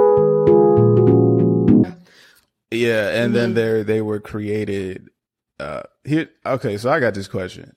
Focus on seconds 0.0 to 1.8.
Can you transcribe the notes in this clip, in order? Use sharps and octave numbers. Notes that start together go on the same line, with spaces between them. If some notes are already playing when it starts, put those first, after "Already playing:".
Already playing: G#4 B4
D#3 G#3
C#3 G#3 F4 G#4
A#2 F3 G#3
F#4
A#2 F3 A#3 C#4 F4
A#2 F3 A#3
B2 G#3 B3 D#4